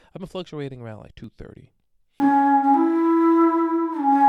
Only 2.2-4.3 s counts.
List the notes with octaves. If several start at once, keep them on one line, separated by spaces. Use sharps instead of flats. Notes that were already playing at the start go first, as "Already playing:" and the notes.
Already playing: C#4
C#4
E4
C#4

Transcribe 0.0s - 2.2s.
I've been fluctuating around like 230.